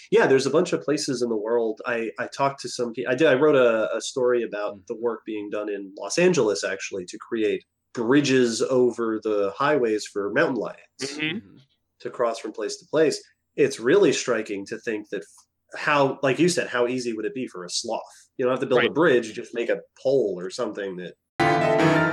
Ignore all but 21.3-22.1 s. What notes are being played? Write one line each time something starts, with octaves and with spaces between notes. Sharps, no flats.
D3 E3 B3 F4 G5 B6
A4 D#5 E5
F#2 D#3 E3
A#5 F6 A6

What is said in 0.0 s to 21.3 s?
Yeah, there's a bunch of places in the world. I, I talked to some people. I did. I wrote a, a story about the work being done in Los Angeles actually to create bridges over the highways for mountain lions Mhm. To cross from place to place. It's really striking to think that how, like you said, how easy would it be for a sloth? You don't have to build a bridge; you just make a pole or something that